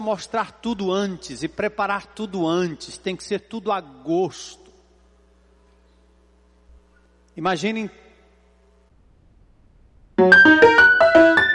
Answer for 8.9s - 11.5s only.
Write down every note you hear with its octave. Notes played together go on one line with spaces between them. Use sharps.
F#3
G6
D#4
A#4
F#6
E5
E4
A6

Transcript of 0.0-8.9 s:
mostrar tudo antes e preparar tudo antes, tem que ser tudo a gosto. Imaginem